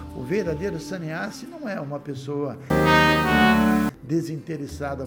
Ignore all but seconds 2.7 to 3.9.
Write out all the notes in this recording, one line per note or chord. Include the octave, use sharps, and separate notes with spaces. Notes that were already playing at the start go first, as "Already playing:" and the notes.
Already playing: D#2 D#3 F#3 C4 G4
D#4
D2 D3 F#3 A3 F#4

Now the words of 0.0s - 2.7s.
o verdadeiro sannyasi não é uma pessoa